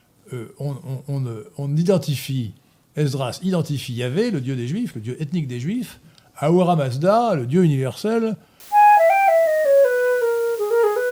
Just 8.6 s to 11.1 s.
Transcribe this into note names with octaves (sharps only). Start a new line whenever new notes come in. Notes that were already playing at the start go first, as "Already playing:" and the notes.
G#5
E5
G5
E5
D#5
C#5
B4
A#4
G#4
A#4
G#4
B4